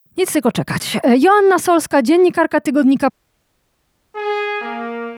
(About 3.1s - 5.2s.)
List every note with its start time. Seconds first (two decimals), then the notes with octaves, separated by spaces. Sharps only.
4.15 G#4
4.62 A#3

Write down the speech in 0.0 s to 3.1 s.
Nic tylko czekać. Joanna Solska, dziennikarka tygodnika